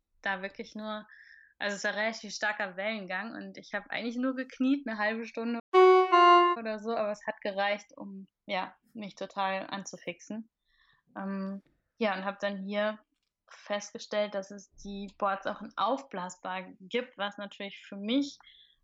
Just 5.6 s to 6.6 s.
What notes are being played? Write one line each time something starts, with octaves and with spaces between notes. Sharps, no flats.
F#4
F4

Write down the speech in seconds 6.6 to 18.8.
oder so, aber es hat gereicht, um ja, mich total anzufixen. Ähm, ja, und habe dann hier festgestellt, dass es die Boards auch in aufblasbar gibt, was natürlich für mich